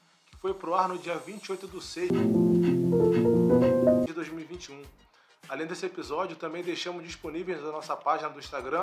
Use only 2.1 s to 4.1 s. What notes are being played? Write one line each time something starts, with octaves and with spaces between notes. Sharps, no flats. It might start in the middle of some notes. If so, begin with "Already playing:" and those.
Already playing: B2 F3 G4
A2
F3
F3
C3
F3
A#4
F3 A4
A#2
A#4
F3
B2 B4
C5
B2
B2 D#5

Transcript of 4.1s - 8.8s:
de 2021. Além desse episódio, também deixamos disponíveis na nossa página do Instagram,